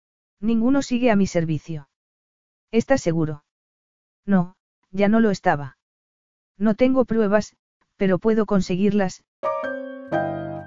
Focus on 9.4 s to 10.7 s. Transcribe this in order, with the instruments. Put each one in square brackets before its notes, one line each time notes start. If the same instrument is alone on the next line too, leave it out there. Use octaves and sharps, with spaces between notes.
[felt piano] C#5 D#5 A#5 D6
C4 C#5 G6
G1 E4 D#5 F5 G5 G6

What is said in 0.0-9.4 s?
Ninguno sigue a mi servicio. ¿Estás seguro? No, ya no lo estaba. No tengo pruebas, pero puedo conseguirlas,